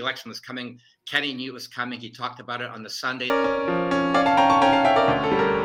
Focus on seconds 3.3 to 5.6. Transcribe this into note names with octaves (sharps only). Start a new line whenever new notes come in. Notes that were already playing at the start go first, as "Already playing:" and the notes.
Already playing: C#4 A#4 D5
C#4
F3
C#4
C#4 D5 F5
F5 A5
C#4 G5 A#5
A5 C#6
C#4 G5 A#5
F5 A5
C#4 E5 G5
A#4 D5
D2
A4
G3
A#4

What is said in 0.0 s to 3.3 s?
election was coming. Kenney knew it was coming. He talked about it on the Sunday.